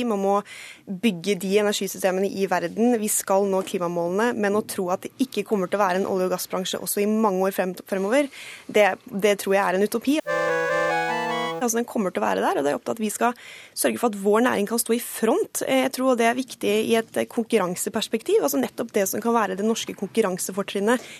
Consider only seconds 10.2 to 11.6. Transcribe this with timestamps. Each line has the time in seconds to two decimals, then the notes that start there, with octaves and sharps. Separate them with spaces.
10.27 E3 C5 D5
10.47 B4 C#5
10.68 E3 C5 D5
10.89 F#5 G#5
11.09 A#3 A5 B5
11.29 B5 C#6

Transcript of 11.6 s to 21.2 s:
Altså Den kommer til å være der. og det er opptatt at Vi skal sørge for at vår næring kan stå i front. Jeg tror det er viktig i et konkurranseperspektiv. altså Nettopp det som kan være det norske konkurransefortrinnet